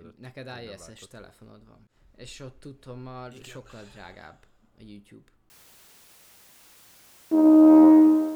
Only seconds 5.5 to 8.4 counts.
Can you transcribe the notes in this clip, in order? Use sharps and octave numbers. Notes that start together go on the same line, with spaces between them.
D#4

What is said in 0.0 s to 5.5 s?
Neked váltott. telefonod van. És ott tudtommal sokkal drágább a YouTube.